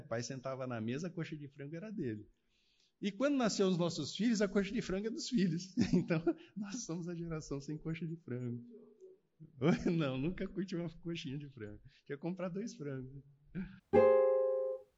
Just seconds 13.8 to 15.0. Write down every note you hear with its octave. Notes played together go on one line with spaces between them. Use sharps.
G4 G#4 C5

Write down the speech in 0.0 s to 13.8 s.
O pai sentava na mesa, a coxa de frango era dele. E quando nasceu os nossos filhos, a coxa de frango é dos filhos. Então, nós somos a geração sem coxa de frango. Não, nunca curti uma coxinha de frango. Quer comprar dois frangos.